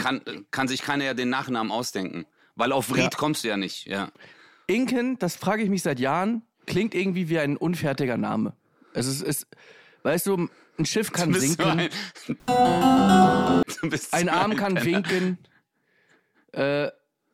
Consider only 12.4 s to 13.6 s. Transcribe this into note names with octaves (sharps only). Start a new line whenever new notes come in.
B3
F3
C4
G2
F#4
E2
F2